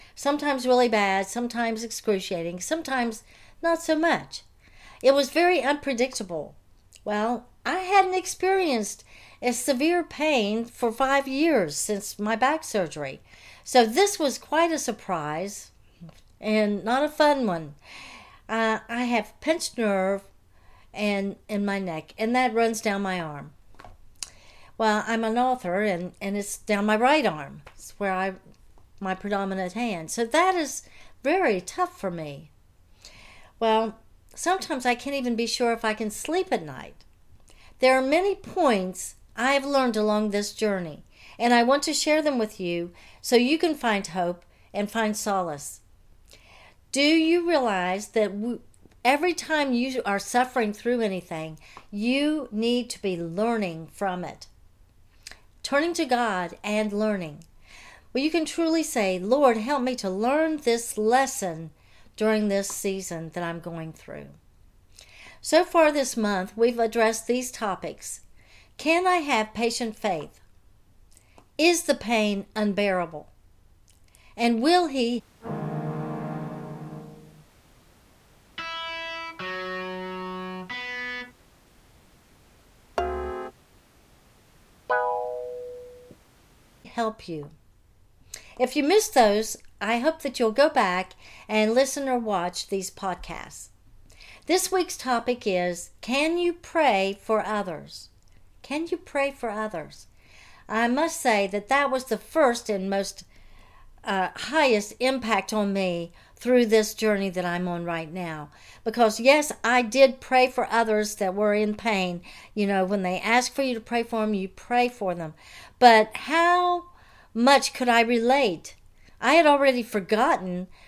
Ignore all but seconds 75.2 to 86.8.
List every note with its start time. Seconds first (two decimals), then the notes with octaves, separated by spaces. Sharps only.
75.43 D3 D#3 F3 G#3 A#3
78.59 E4
79.40 F#3
80.71 B3
82.98 C#2 A3 C4 F#4 G#4 F5
84.90 B4 D#5 F#5 G#5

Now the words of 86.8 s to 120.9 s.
help you? If you missed those, I hope that you'll go back and listen or watch these podcasts. This week's topic is Can you pray for others? Can you pray for others? I must say that that was the first and most uh, highest impact on me through this journey that I'm on right now. Because, yes, I did pray for others that were in pain. You know, when they ask for you to pray for them, you pray for them. But how much could I relate. I had already forgotten